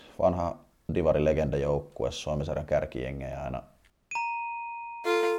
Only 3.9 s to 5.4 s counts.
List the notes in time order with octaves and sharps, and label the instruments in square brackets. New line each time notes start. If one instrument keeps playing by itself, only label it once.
[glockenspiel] A#5 D#7
[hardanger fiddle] F4 F5 [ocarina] A4